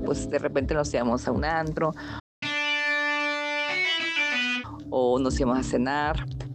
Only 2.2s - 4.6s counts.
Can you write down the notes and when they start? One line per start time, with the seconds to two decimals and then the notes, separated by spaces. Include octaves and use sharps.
2.43 D4
3.69 F#4
3.85 E4
4.01 E4
4.16 D4
4.32 B3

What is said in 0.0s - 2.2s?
pues de repente nos íbamos a un antro